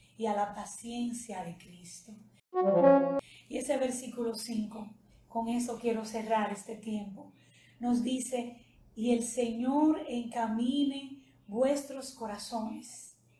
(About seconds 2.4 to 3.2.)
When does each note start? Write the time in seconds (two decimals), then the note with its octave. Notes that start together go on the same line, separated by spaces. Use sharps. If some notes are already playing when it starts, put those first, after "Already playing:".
2.55 F#4
2.64 G3
2.72 F3
2.81 C#4